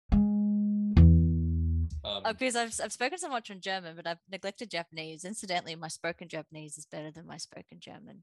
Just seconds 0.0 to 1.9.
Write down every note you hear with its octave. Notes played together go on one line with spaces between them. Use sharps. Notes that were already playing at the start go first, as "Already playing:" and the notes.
G#3
E2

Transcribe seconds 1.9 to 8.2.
um, uh, because I've, I've spoken so much in German, but I've neglected Japanese. Incidentally, my spoken Japanese is better than my spoken German.